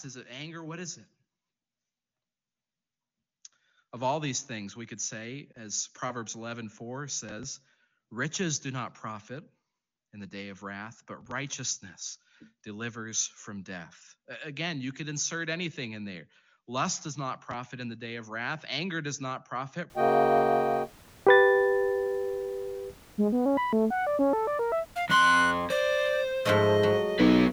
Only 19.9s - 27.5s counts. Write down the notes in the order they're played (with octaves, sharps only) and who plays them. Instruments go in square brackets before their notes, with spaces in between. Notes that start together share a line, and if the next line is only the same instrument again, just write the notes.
[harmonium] C#3 A#3 F#4 D#5 G5
[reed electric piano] G4 B4 A6
[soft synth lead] G#3
B3
C#4
B5
A3
F#5
D5
C#4
A4
D5
A#4
E5
[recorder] F5
[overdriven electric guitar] F2 C6 [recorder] F#6
[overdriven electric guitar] C5 [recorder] D5
[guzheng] G#2 F3 A3 [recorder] D#5
[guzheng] F#3
[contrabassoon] B1 [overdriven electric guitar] D#4 B4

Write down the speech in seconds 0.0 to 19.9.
Is it anger? What is it? Of all these things, we could say, as Proverbs 11:4 says, riches do not profit in the day of wrath, but righteousness delivers from death. Again, you could insert anything in there. Lust does not profit in the day of wrath. Anger does not profit.